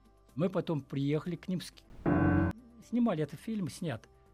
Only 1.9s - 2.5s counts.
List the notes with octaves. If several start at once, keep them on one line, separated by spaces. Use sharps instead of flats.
F#1 E2 D3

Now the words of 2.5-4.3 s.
снимали этот фильм, снят.